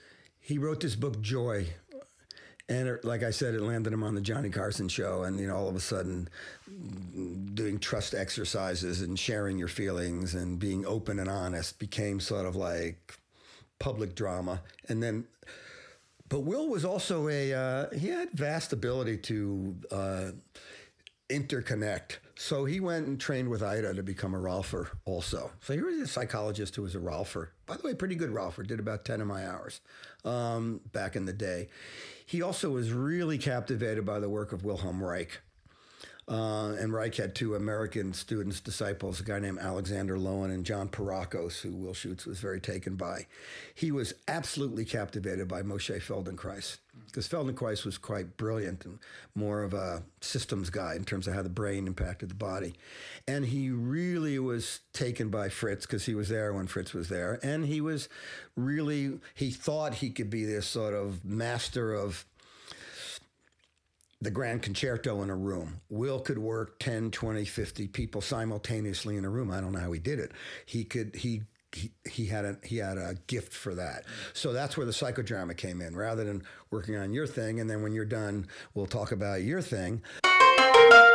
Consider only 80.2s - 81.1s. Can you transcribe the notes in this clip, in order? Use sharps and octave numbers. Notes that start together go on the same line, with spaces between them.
F#4
C5
C4
A#4
F5